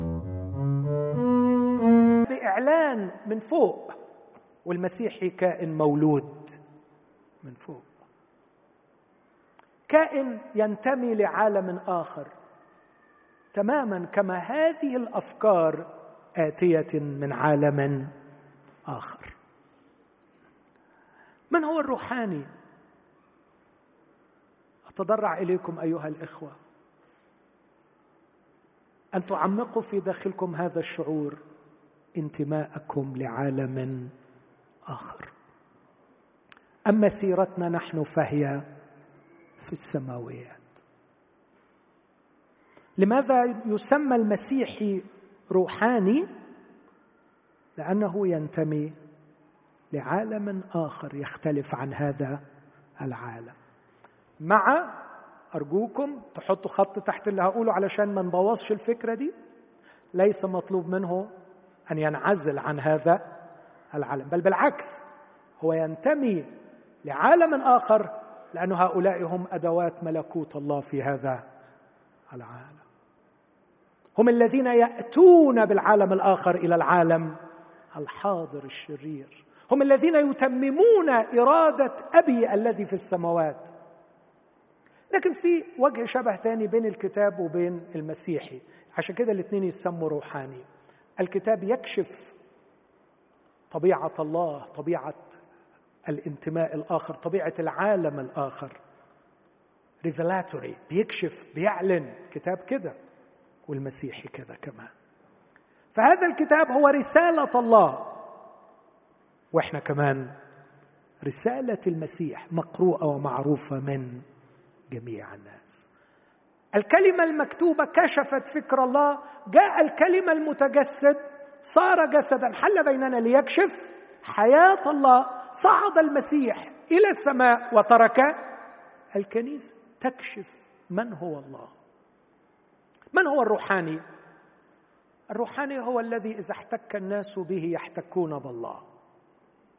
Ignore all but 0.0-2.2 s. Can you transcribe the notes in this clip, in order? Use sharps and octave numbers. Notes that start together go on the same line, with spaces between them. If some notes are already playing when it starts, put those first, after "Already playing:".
Already playing: E2
F#2
C#3
D3
B3
A#3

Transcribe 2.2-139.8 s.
بإعلان من فوق والمسيحي كائن مولود من فوق. كائن ينتمي لعالم آخر. تماما كما هذه الأفكار آتية من عالم آخر. من هو الروحاني؟ أتضرع إليكم أيها الإخوة. أن تعمقوا في داخلكم هذا الشعور انتماءكم لعالم آخر. أما سيرتنا نحن فهي في السماويات. لماذا يسمى المسيحي روحاني؟ لأنه ينتمي لعالم آخر يختلف عن هذا العالم. مع أرجوكم تحطوا خط تحت اللي هقوله علشان ما نبوظش الفكرة دي. ليس مطلوب منه أن ينعزل عن هذا العالم بل بالعكس هو ينتمي لعالم آخر لأن هؤلاء هم أدوات ملكوت الله في هذا العالم. هم الذين يأتون بالعالم الآخر إلى العالم الحاضر الشرير. هم الذين يتممون إرادة أبي الذي في السماوات. لكن في وجه شبه تاني بين الكتاب وبين المسيحي. عشان كده الاثنين يسموا روحاني. الكتاب يكشف طبيعة الله طبيعة الانتماء الآخر طبيعة العالم الآخر. ريفيلاتوري بيكشف بيعلن. كتاب كده والمسيحي كذا كمان. فهذا الكتاب هو رسالة الله. وإحنا كمان رسالة المسيح مقروءة ومعروفة من جميع الناس. الكلمة المكتوبة كشفت فكر الله. جاء الكلمة المتجسد. صار جسدا. حل بيننا ليكشف حياة الله. صعد المسيح إلى السماء وترك الكنيسة. تكشف من هو الله. من هو الروحاني؟ الروحاني هو الذي إذا احتك الناس به يحتكون بالله.